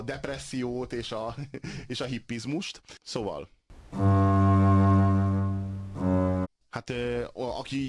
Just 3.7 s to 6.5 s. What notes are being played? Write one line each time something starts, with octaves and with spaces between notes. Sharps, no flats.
G2
F#2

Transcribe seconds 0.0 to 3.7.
depressziót és a, és a hippizmust. Szóval,